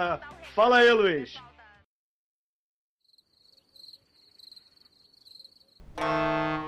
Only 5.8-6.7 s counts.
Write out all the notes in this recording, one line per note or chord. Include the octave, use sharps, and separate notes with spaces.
D#3 F3 A3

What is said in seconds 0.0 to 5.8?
Fala aí, Luiz.